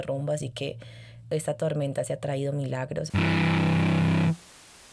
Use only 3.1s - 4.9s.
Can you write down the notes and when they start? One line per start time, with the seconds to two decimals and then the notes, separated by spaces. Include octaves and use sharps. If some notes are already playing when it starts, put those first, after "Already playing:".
3.14 G2 E3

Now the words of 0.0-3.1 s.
rumbo, así que esta tormenta se ha traído milagros,